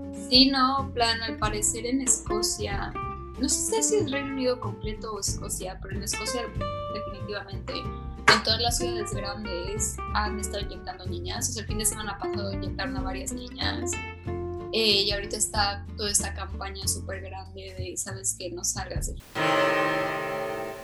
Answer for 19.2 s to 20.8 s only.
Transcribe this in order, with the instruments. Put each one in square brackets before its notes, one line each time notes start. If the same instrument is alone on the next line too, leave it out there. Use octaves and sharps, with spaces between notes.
[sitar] A2 C3 D#3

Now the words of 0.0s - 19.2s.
Sí, no, plan, al parecer en Escocia, no sé si es Reino Unido completo o Escocia, pero en Escocia definitivamente en todas las ciudades grandes han estado inyectando niñas. O sea, el fin de semana pasado inyectaron a varias niñas. Eh, y ahorita está toda esta campaña súper grande de, sabes que no salgas de